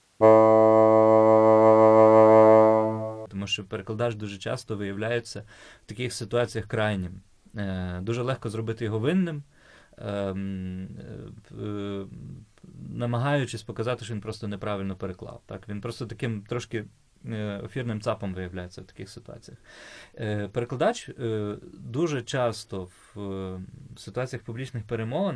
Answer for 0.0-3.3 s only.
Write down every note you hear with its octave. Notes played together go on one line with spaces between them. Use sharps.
A2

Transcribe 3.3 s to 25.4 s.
тому що перекладач дуже часто виявляється в таких ситуаціях крайнім. Дуже легко зробити його винним. Ем, е, намагаючись показати, що він просто неправильно переклав. Так? Він просто таким трошки ефірним цапом виявляється в таких ситуаціях. Перекладач дуже часто в ситуаціях публічних перемовин,